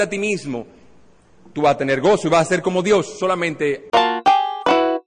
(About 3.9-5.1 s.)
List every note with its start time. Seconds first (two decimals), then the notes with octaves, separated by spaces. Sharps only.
3.93 A#3 F4 F#4 D#5 A5
4.26 G4 G#4
4.66 E4 F#4 B4